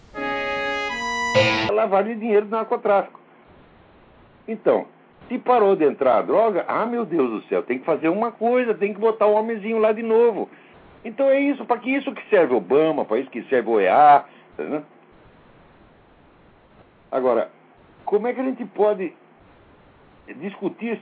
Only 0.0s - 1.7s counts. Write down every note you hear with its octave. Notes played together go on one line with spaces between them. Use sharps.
C#4 G#4 D#5
A#3 B5
A2 C5